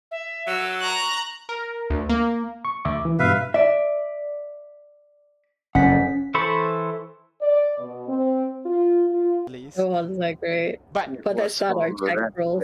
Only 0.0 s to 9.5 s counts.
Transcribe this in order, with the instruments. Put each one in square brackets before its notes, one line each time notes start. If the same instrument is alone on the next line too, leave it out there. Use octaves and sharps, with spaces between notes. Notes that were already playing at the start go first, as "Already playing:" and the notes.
[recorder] E5
[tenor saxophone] F#3 [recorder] E6
[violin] A#5 F#6 [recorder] C#6
[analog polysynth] A#4
D2
A#3
[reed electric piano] C#6
D2 E5 D6
E3
[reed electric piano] G2 B2 [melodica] B4 E5 F5
[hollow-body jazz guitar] D5 E5
[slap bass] F#1 F2 [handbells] C#4 B6 [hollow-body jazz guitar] F#5
[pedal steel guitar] E3 A4 C5 B5 C#6
[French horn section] D5
B2
C4
F4
F4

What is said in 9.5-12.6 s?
least. It wasn't great. But But that's not our check rolls,